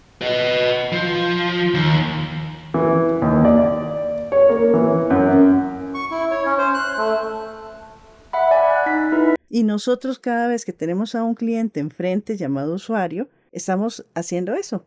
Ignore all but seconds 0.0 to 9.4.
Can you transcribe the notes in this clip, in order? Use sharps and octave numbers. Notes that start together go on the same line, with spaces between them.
B4 D#5
F3
D#2
E3
D#2
D5
C#5
A#3
E3
F#2
C#6
E4
C#5
C#4
C5
F#6
A3
E5 F#5 B5
D5 F#5 G#5
F#6
D#4 B6
D#4 E4 B4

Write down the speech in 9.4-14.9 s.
Y nosotros cada vez que tenemos a un cliente enfrente llamado usuario, estamos haciendo eso,